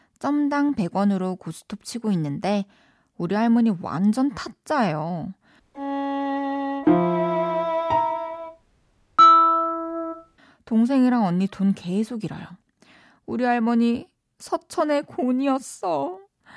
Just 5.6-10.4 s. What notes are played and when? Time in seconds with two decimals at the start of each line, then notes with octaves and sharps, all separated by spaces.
5.78 C#4
6.87 F3 E4
7.90 A#5
9.19 E4 E6